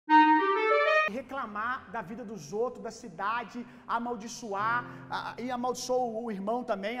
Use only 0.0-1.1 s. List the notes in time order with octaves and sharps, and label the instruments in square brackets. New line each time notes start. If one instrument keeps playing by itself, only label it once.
[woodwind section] D#4
D#4
G4
A4
D5
D#5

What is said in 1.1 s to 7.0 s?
reclamar da vida dos outros, da cidade, amaldiçoar, e amaldiçoa o irmão também,